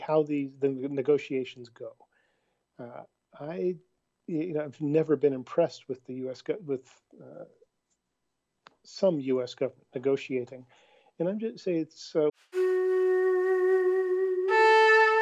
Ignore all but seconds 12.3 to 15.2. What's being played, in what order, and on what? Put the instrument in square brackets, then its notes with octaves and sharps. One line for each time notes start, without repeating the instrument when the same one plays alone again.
[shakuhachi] F#4
[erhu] A4